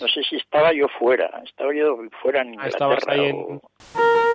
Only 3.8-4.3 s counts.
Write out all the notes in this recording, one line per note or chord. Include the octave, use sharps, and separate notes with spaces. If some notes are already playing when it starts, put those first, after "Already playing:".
A#4